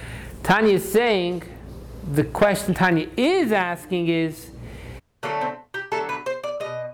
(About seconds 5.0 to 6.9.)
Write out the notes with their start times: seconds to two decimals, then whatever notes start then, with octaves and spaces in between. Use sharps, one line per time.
5.23 D3 F#3 A3 A#3
5.41 C4
5.74 G4
5.92 D3 F#3 A3 A4
6.09 B4
6.26 C5
6.43 D5
6.60 B2 G#3 D#5